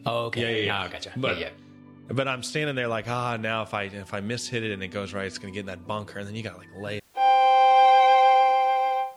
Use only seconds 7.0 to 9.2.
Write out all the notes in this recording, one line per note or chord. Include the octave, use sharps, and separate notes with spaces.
C5 G5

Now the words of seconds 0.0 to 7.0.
Oh, okay. Yeah, yeah, yeah. Ah, gotcha. But- yeah, yeah. But I'm standing there like, ah, now if I if I miss hit it and it goes right, it's gonna get in that bunker, and then you gotta like lay